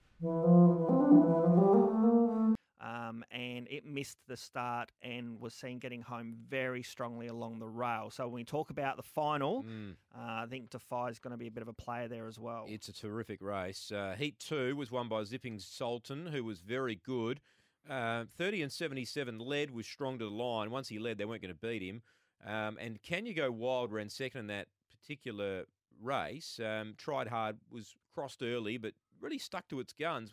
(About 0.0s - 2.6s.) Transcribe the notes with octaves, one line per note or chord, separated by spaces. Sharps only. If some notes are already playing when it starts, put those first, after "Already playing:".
E3
F3
E3
E3
C4
D4
E3
E3
F3
F3
G3
A#3
A3
A#3
A3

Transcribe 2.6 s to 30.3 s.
um, and it missed the start and was seen getting home very strongly along the rail. So when we talk about the final, uh, I think Defy is going to be a bit of a player there as well. It's a terrific race. Uh, heat two was won by Zipping Sultan, who was very good. Uh, 30 and 77 led, was strong to the line. Once he led, they weren't going to beat him. Um, and Can You Go Wild ran second in that particular race. Um, tried hard, was crossed early, but really stuck to its guns.